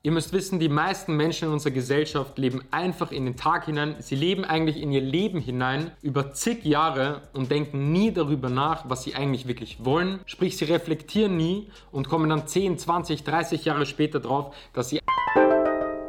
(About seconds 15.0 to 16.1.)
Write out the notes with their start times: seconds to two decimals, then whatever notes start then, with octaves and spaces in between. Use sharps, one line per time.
15.08 C6
15.18 B5
15.27 A5
15.36 D#4 G4 A4 C5 G5
15.51 E5
15.66 D#5
15.81 D#5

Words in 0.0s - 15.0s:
Ihr müsst wissen, die meisten Menschen in unserer Gesellschaft leben einfach in den Tag hinein. Sie leben eigentlich in ihr Leben hinein über zig Jahre und denken nie darüber nach, was sie eigentlich wirklich wollen. Sprich, sie reflektieren nie und kommen dann 10, 20, 30 Jahre später drauf, dass sie